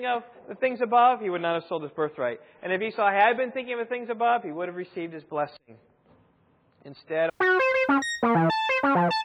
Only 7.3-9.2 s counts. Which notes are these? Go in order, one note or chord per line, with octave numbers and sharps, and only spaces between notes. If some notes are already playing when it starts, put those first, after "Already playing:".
F#4
C5
C5
C#4
A#6
A#3
E3
A5
C5
C#4
F3
A5